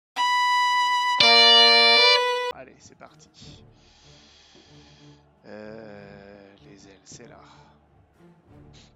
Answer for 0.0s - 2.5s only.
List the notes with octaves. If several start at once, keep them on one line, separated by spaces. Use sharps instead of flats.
B5
A#3 D5
B4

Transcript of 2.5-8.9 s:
Allez, c'est parti. Euh, les ailes, c'est là.